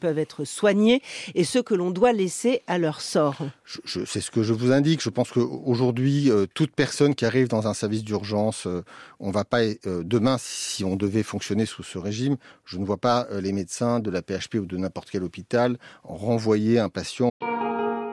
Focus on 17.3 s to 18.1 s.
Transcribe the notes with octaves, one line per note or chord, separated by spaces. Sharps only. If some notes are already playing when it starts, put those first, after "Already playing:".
A#3 A#4
G#4
G#4